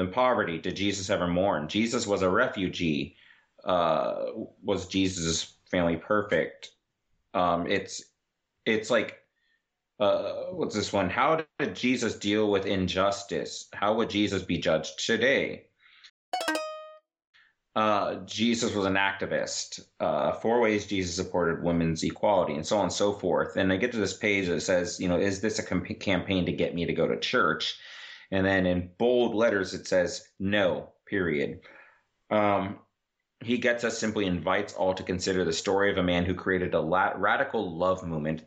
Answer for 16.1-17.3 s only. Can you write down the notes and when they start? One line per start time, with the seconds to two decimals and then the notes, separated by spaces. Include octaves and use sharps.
16.33 F#5
16.41 E5
16.48 D#4
16.55 D#5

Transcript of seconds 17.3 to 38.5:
Uh, Jesus was an activist. Uh, four ways Jesus supported women's equality, and so on and so forth. And I get to this page that says, you know, is this a com- campaign to get me to go to church? And then in bold letters it says, no, period. Um, he gets us simply invites all to consider the story of a man who created a la- radical love movement